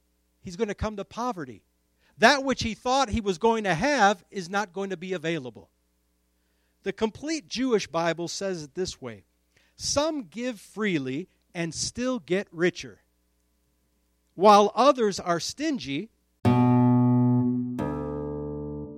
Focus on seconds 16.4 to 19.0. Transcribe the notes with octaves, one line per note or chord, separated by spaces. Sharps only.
B2
D2